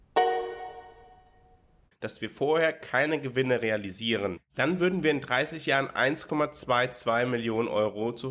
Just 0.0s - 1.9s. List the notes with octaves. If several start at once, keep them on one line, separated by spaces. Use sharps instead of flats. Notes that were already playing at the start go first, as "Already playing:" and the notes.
F#4 A#4 F#5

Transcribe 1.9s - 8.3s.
dass wir vorher keine Gewinne realisieren. Dann würden wir in 30 Jahren 1,22 Millionen Euro zur